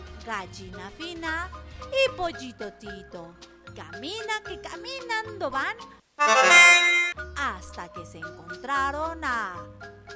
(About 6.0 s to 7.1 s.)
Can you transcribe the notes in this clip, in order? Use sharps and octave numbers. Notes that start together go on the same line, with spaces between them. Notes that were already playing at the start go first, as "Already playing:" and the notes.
D4
A3
C4
F#3
F4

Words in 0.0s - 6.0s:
gallina fina y pollito tito. Camina que caminando van